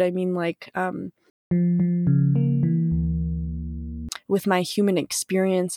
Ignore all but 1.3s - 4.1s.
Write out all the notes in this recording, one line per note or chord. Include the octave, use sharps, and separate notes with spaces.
F3
F3
C#3
A#3
E3
D2